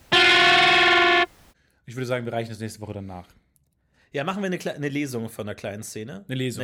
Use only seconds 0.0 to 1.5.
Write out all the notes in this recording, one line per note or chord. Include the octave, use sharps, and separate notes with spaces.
F4 F#4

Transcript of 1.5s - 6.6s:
Ich würde sagen, wir reichen das nächste Woche dann nach. ja, machen wir eine, Kle- eine Lesung von einer kleinen Szene. Eine Lesung.